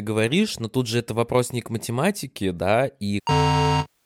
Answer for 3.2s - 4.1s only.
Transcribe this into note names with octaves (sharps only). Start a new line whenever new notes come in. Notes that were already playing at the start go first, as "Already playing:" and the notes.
F2 D3 A#5